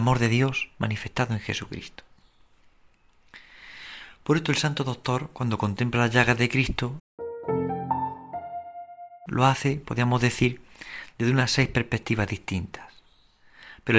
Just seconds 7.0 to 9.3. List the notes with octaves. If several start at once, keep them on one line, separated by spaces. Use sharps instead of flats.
A#4
A#4
F1 F2 C3 A4
G5
A5
F5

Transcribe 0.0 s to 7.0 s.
amor de Dios manifestado en Jesucristo. Por esto el Santo Doctor, cuando contempla las llagas de Cristo,